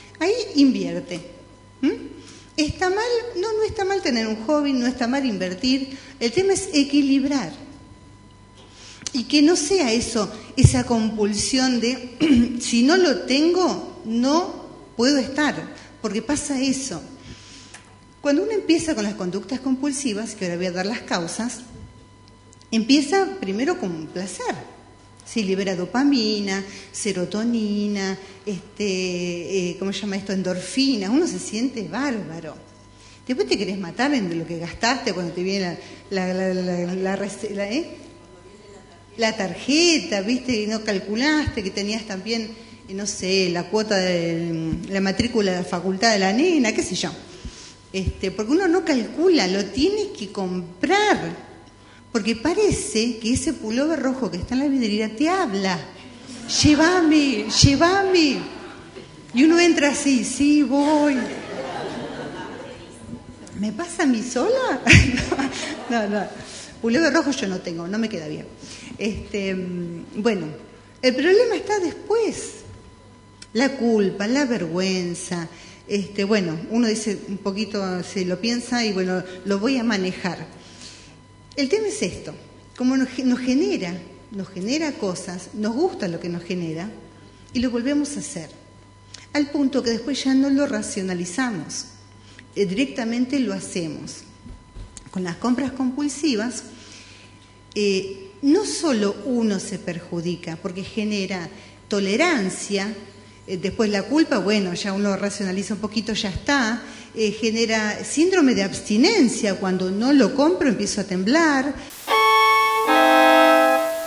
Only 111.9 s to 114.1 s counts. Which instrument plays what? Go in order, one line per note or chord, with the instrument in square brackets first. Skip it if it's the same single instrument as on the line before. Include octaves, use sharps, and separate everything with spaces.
[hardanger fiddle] A4 C#6
[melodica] C4 G#5 [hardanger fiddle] D#4 E5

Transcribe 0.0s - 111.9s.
ahí invierte. ¿Está mal? No, no está mal tener un hobby, no está mal invertir. El tema es equilibrar. Y que no sea eso, esa compulsión de, si no lo tengo, no puedo estar, porque pasa eso. Cuando uno empieza con las conductas compulsivas, que ahora voy a dar las causas, empieza primero con un placer. Se libera dopamina, serotonina, este, eh, ¿cómo se llama esto? Endorfina. Uno se siente bárbaro. Después te querés matar en lo que gastaste cuando te viene la, la ¿eh? La tarjeta, viste, y no calculaste que tenías también, no sé, la cuota de la matrícula de la facultad de la nena, qué sé yo. Este, porque uno no calcula, lo tienes que comprar. Porque parece que ese pullover rojo que está en la vidriera te habla. Llévame, llévame. Y uno entra así, sí, voy. ¿Me pasa a mí sola? no, no. Pullover rojo yo no tengo, no me queda bien. Este, bueno, el problema está después. La culpa, la vergüenza. Este, bueno, uno dice un poquito, se lo piensa y bueno, lo voy a manejar. El tema es esto, como nos, nos genera, nos genera cosas, nos gusta lo que nos genera y lo volvemos a hacer. Al punto que después ya no lo racionalizamos, eh, directamente lo hacemos. Con las compras compulsivas, eh, no solo uno se perjudica, porque genera tolerancia, eh, después la culpa, bueno, ya uno racionaliza un poquito, ya está, eh, genera síndrome de abstinencia, cuando no lo compro empiezo a temblar,